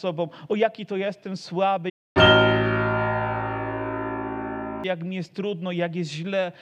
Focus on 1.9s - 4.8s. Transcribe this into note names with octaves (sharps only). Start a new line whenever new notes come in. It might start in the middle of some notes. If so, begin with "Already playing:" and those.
A1 F#3 D#5 F6 E7 G7